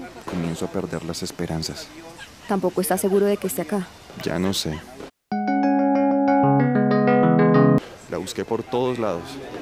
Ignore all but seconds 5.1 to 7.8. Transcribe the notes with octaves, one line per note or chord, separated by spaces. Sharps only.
G#3 F#5
C#4 F#5
C#4 G#5
C#4
C#4
C#4
C#4 F#5
C#3
B3
G#3
G#3 D#5
B3
E3
G#3
C#3 D#5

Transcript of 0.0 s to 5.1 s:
comienzo a perder las esperanzas. Tampoco está seguro de que esté acá. Ya no sé.